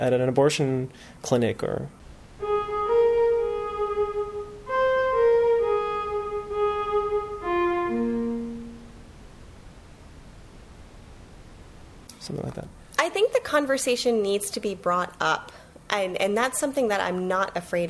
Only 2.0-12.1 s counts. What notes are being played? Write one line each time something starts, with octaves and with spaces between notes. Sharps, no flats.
G#4
A#4
G#4
C5
A#4
G#4
G#4
F4
A#3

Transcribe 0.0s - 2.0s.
at an abortion clinic or